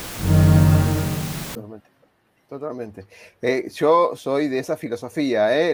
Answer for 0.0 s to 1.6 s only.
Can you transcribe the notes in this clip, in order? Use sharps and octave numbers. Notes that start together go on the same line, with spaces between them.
F#1 D#3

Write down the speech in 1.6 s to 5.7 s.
Totalmente. Totalmente. Eh, yo soy de esa filosofía, ¿eh?